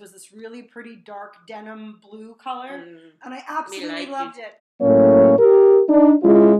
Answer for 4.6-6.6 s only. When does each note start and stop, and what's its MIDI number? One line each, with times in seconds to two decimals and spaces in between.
4.81 5.34 45
4.81 5.34 54
4.81 5.34 58
4.81 5.34 61
4.81 5.34 73
5.39 5.80 67
5.39 5.80 70
5.88 6.13 62
5.88 6.13 63
6.23 6.53 56
6.23 6.53 61
6.23 6.53 64
6.23 6.53 65